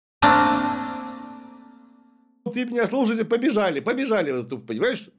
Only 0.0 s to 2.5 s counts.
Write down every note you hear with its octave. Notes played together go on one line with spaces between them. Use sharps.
A3 A#3 C4 D4